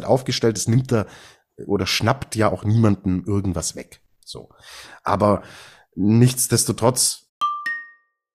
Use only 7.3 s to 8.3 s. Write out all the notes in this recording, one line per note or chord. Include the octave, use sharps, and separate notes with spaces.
D6
A#6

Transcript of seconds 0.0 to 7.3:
aufgestellt ist, nimmt er oder schnappt ja auch niemanden irgendwas weg. So, aber nichtsdestotrotz